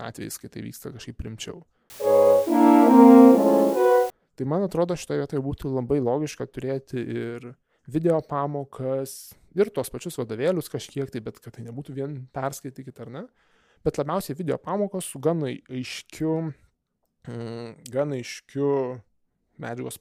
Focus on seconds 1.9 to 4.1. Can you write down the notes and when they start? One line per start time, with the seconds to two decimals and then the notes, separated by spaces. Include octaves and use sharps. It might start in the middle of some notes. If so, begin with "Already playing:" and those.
2.01 G#2 G#4 B4 C#5
2.48 A#3 D4 E4
2.85 A#3 C4
3.31 F3 G#3 A3 C#4 E4 F4
3.72 F#4 B4 C5